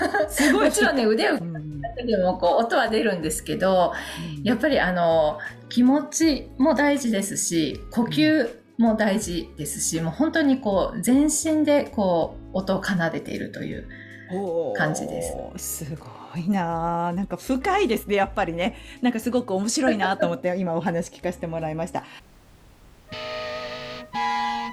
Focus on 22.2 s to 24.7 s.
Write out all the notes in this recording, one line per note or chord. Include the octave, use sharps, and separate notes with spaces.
B3 A4 D#5
A#3 G#5 B5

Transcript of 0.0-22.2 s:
すごい。もちろんね、腕を動かすだけでもこう音は出るんですけど、うん、やっぱりあの、気持ちも大事ですし、呼吸も大事ですし、もう本当にこう、全身でこう、音を奏でているという感じです。すごいななんか深いですね、やっぱりね。なんかすごく面白いなと思って今お話聞かせてもらいました。